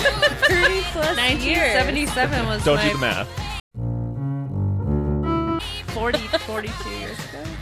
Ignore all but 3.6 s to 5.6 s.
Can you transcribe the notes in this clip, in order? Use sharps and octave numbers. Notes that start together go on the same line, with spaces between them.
A#1
C#3
G1
D2
E4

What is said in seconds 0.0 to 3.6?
30 plus 1977 was Don't my do the math.